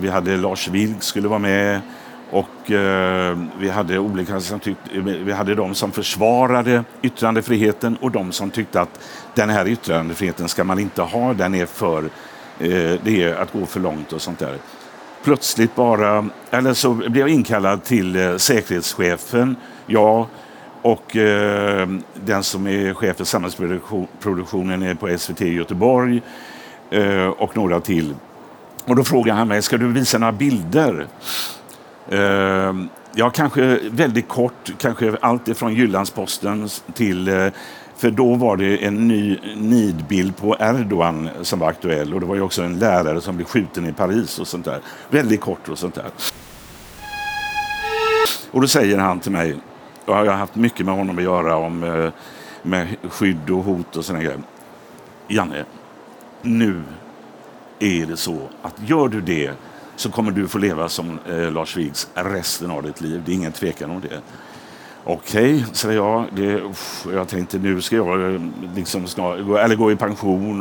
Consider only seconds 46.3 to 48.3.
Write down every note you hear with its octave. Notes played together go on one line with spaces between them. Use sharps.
G#5
A4 A#5 E6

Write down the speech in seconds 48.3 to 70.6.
Och då säger han till mig, och jag har haft mycket med honom att göra om eh, med skydd och hot och sådana grejer. Janne, nu är det så att gör du det så kommer du få leva som eh, Lars Vilks resten av ditt liv. Det är ingen tvekan om det. Okej, okay, säger jag. Det, uff, jag tänkte nu ska jag eh, liksom snart, eller gå i pension.